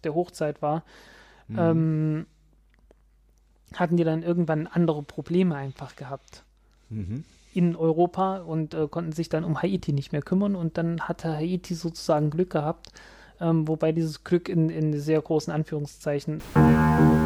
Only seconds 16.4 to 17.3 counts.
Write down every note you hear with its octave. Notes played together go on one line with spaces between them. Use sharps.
D#2
D#2